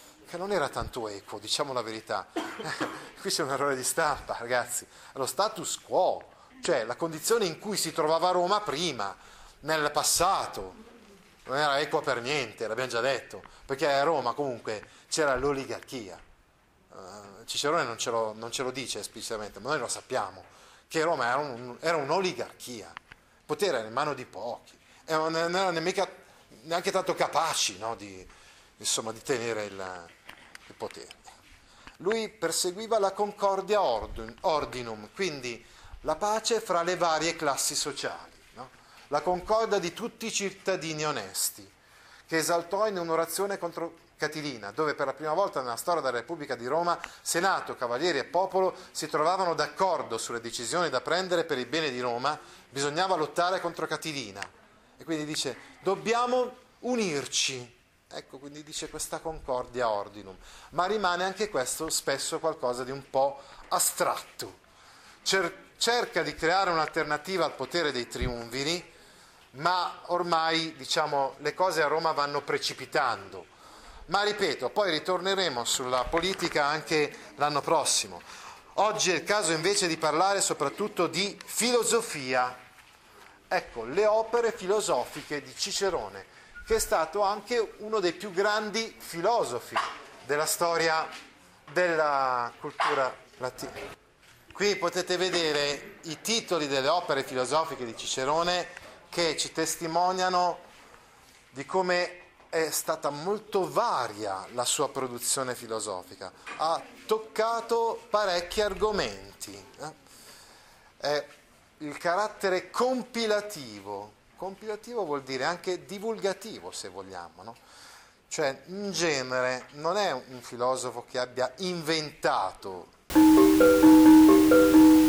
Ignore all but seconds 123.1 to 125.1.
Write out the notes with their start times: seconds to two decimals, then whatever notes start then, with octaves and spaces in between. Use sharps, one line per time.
123.15 D#4
123.37 G4
123.60 B4
123.83 D#4
124.06 D#4
124.29 G4
124.51 B4
124.74 D#4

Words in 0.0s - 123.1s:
che non era tanto equo, diciamo la verità. Qui c'è un errore di stampa, ragazzi. Lo status quo, cioè la condizione in cui si trovava Roma prima, nel passato, non era equa per niente, l'abbiamo già detto, perché a Roma comunque c'era l'oligarchia. Uh, Cicerone non ce, lo, non ce, lo, dice esplicitamente, ma noi lo sappiamo, che Roma era, un, era un'oligarchia, il potere era in mano di pochi, e non erano neanche tanto capaci no, di, insomma, di, tenere il, il, potere. Lui perseguiva la concordia ordinum, quindi la pace fra le varie classi sociali la concorda di tutti i cittadini onesti, che esaltò in un'orazione contro Catilina, dove per la prima volta nella storia della Repubblica di Roma Senato, Cavalieri e popolo si trovavano d'accordo sulle decisioni da prendere per il bene di Roma, bisognava lottare contro Catilina. E quindi dice, dobbiamo unirci. Ecco, quindi dice questa concordia ordinum. Ma rimane anche questo spesso qualcosa di un po' astratto. Cer- cerca di creare un'alternativa al potere dei triunviri, ma ormai diciamo, le cose a Roma vanno precipitando. Ma ripeto, poi ritorneremo sulla politica anche l'anno prossimo. Oggi è il caso invece di parlare soprattutto di filosofia. Ecco, le opere filosofiche di Cicerone, che è stato anche uno dei più grandi filosofi della storia della cultura latina. Qui potete vedere i titoli delle opere filosofiche di Cicerone che ci testimoniano di come è stata molto varia la sua produzione filosofica, ha toccato parecchi argomenti. Eh? il carattere compilativo, compilativo vuol dire anche divulgativo se vogliamo, no? cioè in genere non è un filosofo che abbia inventato